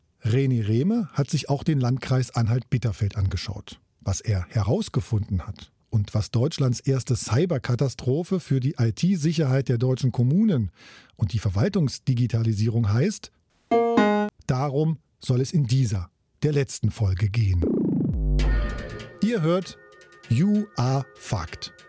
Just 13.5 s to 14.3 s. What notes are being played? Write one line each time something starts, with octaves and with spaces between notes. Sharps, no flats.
A#3
G#3